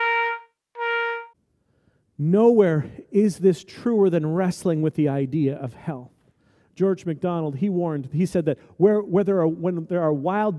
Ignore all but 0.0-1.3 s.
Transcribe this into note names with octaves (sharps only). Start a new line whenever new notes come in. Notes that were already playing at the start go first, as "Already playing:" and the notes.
Already playing: A#4
A#4